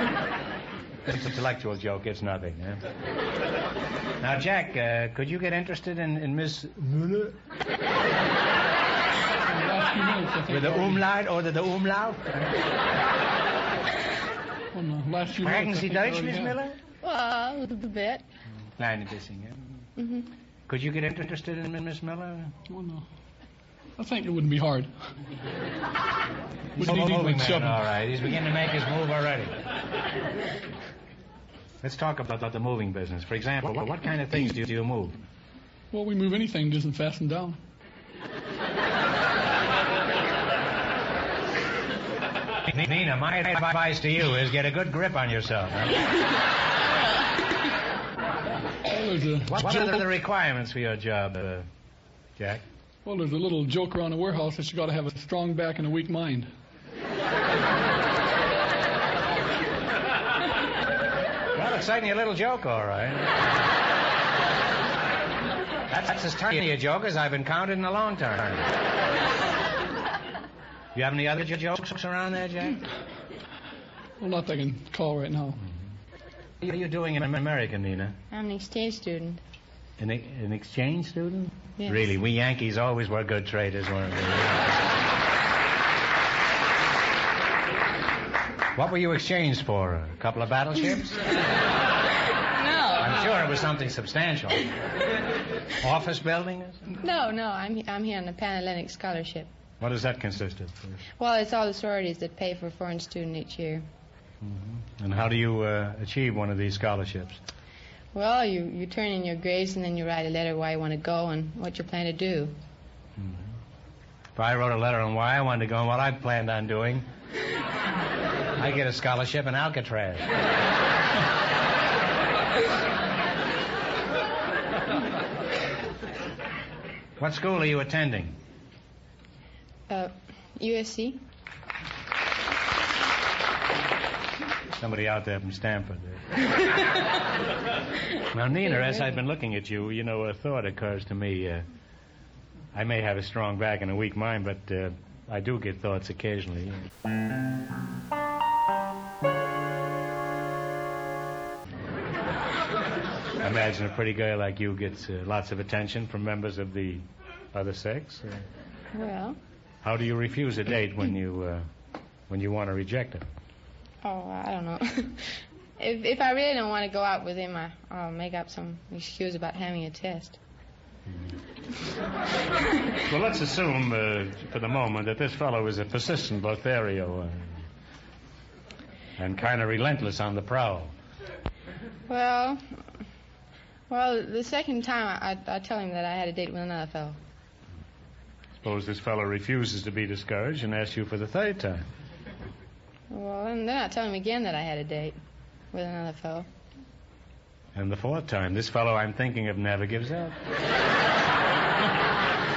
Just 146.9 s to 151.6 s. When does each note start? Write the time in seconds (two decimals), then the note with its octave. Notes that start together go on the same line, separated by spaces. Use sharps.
147.05 A2
147.30 C3
147.70 B1
148.11 D4
148.41 A#5
148.68 G3
149.22 D3 D4 F4 G#4 C#5 F#6